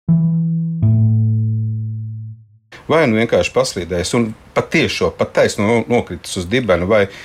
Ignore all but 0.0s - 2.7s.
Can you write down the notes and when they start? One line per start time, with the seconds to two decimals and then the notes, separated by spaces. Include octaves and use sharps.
0.09 E3
0.82 A2